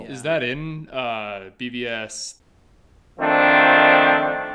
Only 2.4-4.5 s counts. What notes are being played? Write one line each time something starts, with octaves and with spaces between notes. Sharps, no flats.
D#3 F3 A3 C4 D4